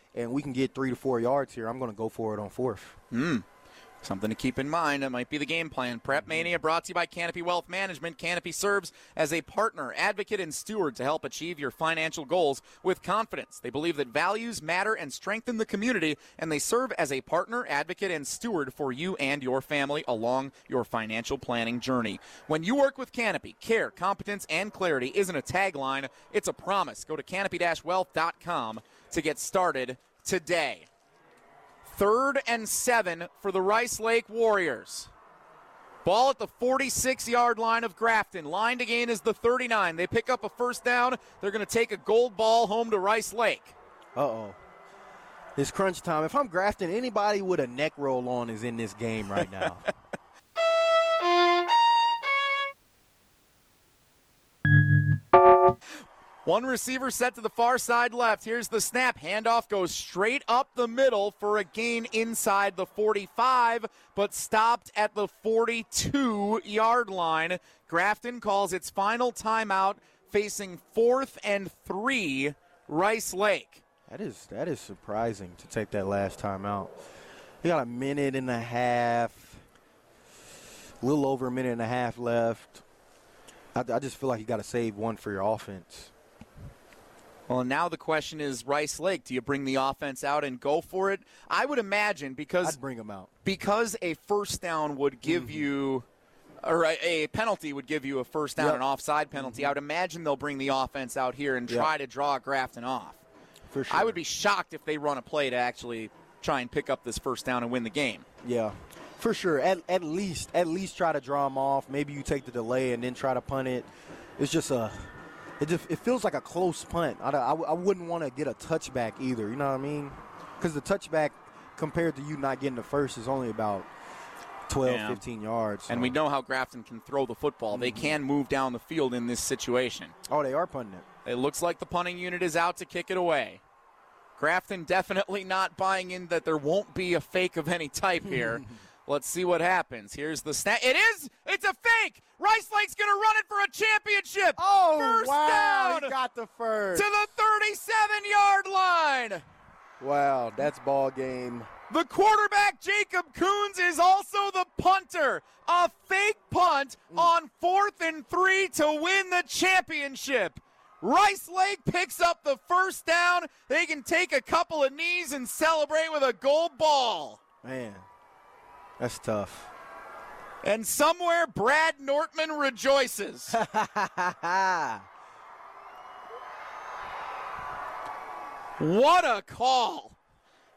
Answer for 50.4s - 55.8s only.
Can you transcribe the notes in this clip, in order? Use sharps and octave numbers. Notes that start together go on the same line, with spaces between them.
E5
F4
A#5
C#5
G#2 D3 G#6
F#4 C#5 F5 A5 D6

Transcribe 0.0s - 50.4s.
and we can get three to four yards here, I'm going to go for it on fourth. Hmm. Something to keep in mind. That might be the game plan. Prep Mania brought to you by Canopy Wealth Management. Canopy serves as a partner, advocate, and steward to help achieve your financial goals with confidence. They believe that values matter and strengthen the community, and they serve as a partner, advocate, and steward for you and your family along your financial planning journey. When you work with Canopy, care, competence, and clarity isn't a tagline, it's a promise. Go to canopy-wealth.com to get started today. Third and seven for the Rice Lake Warriors. Ball at the 46 yard line of Grafton. Line to gain is the 39. They pick up a first down. They're going to take a gold ball home to Rice Lake. Uh oh. It's crunch time. If I'm Grafton, anybody with a neck roll on is in this game right now.